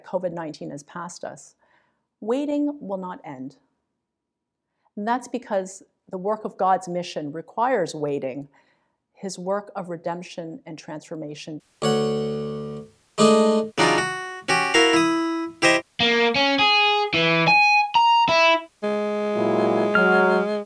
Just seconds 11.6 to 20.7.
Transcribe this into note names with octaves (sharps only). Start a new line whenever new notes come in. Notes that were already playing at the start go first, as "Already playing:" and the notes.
D2 C#5 F#5
G#3 A3 D4 D#4 G#4 D#5
C#3 F#3 D4 D#4 F4
F#4
C#4 F#4 G4
E4 F#4 A#4 F5
E4 D#6
E4 G4 C5 D#5 E5
A#3
C#4
G#4
E3
G#5
A#5
E4
G#3
A#2 F#3 E4
F#3 F6